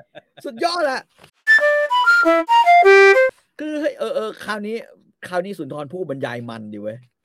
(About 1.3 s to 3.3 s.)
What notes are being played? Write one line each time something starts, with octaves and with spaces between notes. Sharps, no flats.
A6
D5
B5
F6
E4
A#5
F5
G4
C5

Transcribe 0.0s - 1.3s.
สุดยอดอะ